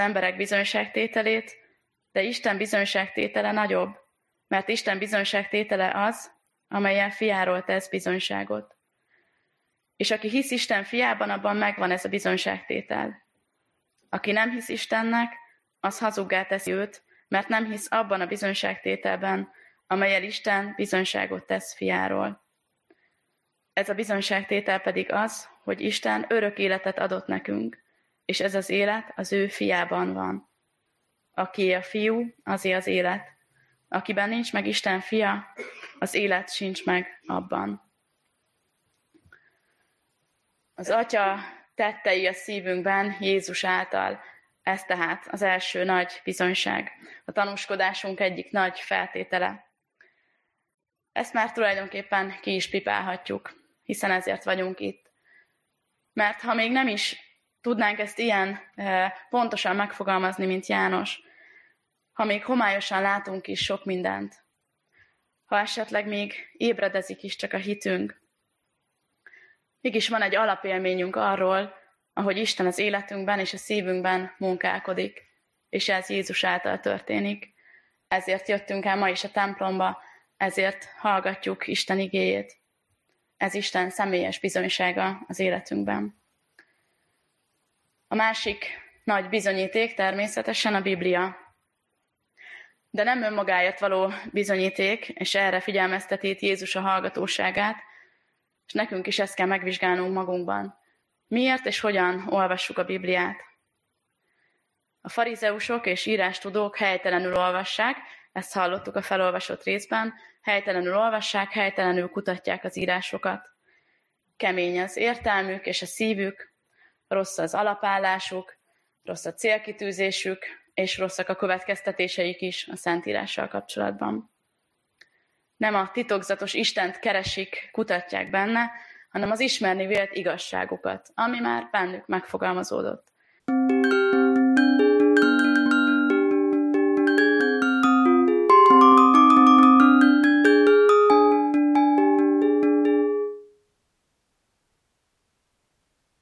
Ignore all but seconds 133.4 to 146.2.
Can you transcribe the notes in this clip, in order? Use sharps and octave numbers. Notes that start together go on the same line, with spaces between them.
C4
G4
G6
G4 F6
C4
C4
D4 G6
G#4
D4
G6
B3 F6
G6
D4
G6
B3
F6
D4
G4
D4
D4
G4
D4
G6
G#4 G#6
C4 G6
C4 F6
C4 D#6
F4
G#4
G4 C6
C6
C4
D6
C4
D#6
D#4 D6
D#6
C4
D6
C4 D#6
D4 F6
D4 G6
D4 G#6
G#4 G6
G#4 F6
G#4 D#6
D4 G#5
D4
D4
D4 G#5
G4
D4
G#4
D4
G#4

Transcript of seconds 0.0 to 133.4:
emberek bizonyságtételét, de Isten bizonyságtétele nagyobb, mert Isten bizonyságtétele az, amelyen fiáról tesz bizonyságot. És aki hisz Isten fiában, abban megvan ez a bizonyságtétel. Aki nem hisz Istennek, az hazuggá teszi őt, mert nem hisz abban a bizonyságtételben, amelyel Isten bizonyságot tesz fiáról. Ez a bizonyságtétel pedig az, hogy Isten örök életet adott nekünk, és ez az élet az ő fiában van. Aki a fiú, azé az élet. Akiben nincs meg Isten fia, az élet sincs meg abban. Az Atya tettei a szívünkben Jézus által, ez tehát az első nagy bizonyság, a tanúskodásunk egyik nagy feltétele. Ezt már tulajdonképpen ki is pipálhatjuk, hiszen ezért vagyunk itt. Mert ha még nem is tudnánk ezt ilyen pontosan megfogalmazni, mint János, ha még homályosan látunk is sok mindent, ha esetleg még ébredezik is csak a hitünk, mégis van egy alapélményünk arról, ahogy Isten az életünkben és a szívünkben munkálkodik, és ez Jézus által történik. Ezért jöttünk el ma is a templomba, ezért hallgatjuk Isten igéjét. Ez Isten személyes bizonysága az életünkben. A másik nagy bizonyíték természetesen a Biblia. De nem önmagáért való bizonyíték, és erre figyelmezteti Jézus a hallgatóságát, és nekünk is ezt kell megvizsgálnunk magunkban. Miért és hogyan olvassuk a Bibliát? A farizeusok és írástudók helytelenül olvassák, ezt hallottuk a felolvasott részben, helytelenül olvassák, helytelenül kutatják az írásokat. Kemény az értelmük és a szívük, rossz az alapállásuk, rossz a célkitűzésük, és rosszak a következtetéseik is a Szentírással kapcsolatban. Nem a titokzatos Istent keresik, kutatják benne, hanem az ismerni vélt igazságokat, ami már bennük megfogalmazódott.